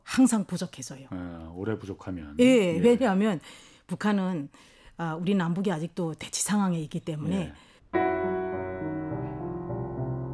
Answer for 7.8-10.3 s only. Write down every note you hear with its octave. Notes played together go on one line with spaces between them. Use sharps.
F#2 E4 F#4
F#3
F#2
D#3
C2
F3
C2
C3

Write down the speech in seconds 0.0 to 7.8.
항상 부족해서요. 어, 올해 부족하면 예, 왜냐하면 북한은 아, 우리 남북이 아직도 대치 상황에 있기 때문에 예.